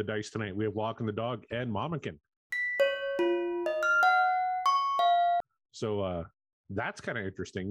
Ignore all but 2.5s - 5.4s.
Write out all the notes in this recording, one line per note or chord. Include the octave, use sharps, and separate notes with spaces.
B6
C#5
F4
D#5
F6
F#5
C#6
F5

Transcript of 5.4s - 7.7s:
So uh that's kind of interesting,